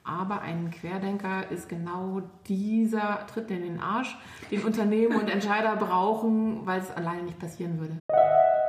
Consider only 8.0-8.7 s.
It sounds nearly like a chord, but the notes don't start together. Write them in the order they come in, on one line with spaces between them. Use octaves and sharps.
D#5 F#5 E5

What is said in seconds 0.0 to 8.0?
Aber ein Querdenker ist genau dieser Tritt in den Arsch, den Unternehmen und Entscheider brauchen, weil es alleine nicht passieren würde.